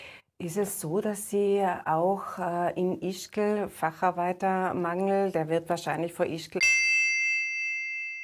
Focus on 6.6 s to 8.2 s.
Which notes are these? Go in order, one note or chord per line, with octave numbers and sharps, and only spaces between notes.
C7 E7